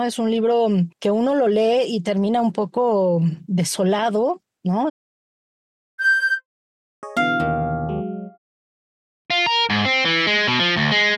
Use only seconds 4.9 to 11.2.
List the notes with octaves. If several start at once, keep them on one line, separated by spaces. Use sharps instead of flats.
G6
G#4 C#5 D#5
B2 D3 E3 F5
D#2
F#3 G#3
F4
A#4
G#2
C4
E3
G#3
B2
F3
D2
G#3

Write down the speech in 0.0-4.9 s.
Es un libro que uno lo lee y termina un poco desolado, ¿no?